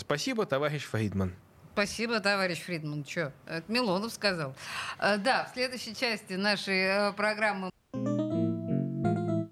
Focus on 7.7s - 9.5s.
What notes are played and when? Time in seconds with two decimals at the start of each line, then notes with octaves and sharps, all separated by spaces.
7.94 B2 G#3 C4 C5
8.06 D4 D5
8.19 D#4 D#5
8.30 A2 F3 A#3 E4 E5
8.68 C#3 F#3 A#3
9.04 A2 E3 G#3 F4 F5
9.16 F4 F5
9.28 E4 E5